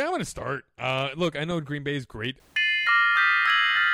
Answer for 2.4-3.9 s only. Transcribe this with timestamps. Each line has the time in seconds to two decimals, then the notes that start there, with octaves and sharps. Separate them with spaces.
2.56 A6 C7 D#7 F#7
2.86 D6 F6 A#6
3.16 D#6 G6 B6
3.46 E6 G#6 C7 D#7 F#7
3.76 F6 A6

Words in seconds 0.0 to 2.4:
I'm going to start. Uh, look, I know Green Bay is great